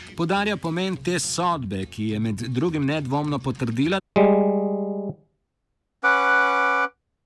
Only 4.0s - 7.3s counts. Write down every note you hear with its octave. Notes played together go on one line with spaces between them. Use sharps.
G3 G#3
C#4 B4 F#5 D6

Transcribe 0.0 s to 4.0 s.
podarja pomen te sodbe, ki je med drugim nedvomno potrdila,